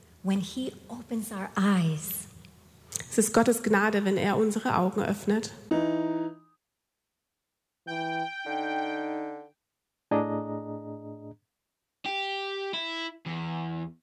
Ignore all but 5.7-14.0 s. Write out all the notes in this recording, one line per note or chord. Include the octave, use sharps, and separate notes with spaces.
E3 D#4
E3 G5
D3 D#4
A2 D4 G#4 D#5 A#5
G4
E4
E2